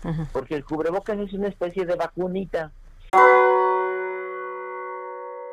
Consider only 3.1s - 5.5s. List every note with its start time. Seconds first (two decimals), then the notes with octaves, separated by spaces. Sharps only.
3.13 F#3 B4